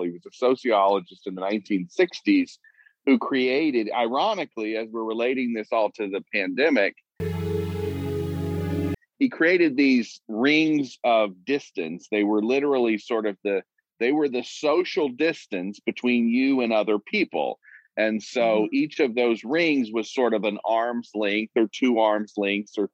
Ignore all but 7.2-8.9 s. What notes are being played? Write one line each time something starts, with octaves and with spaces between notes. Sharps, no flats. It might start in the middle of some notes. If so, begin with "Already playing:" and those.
Already playing: F#2 E3 G#4 A4
F#2 C#3 E3
D4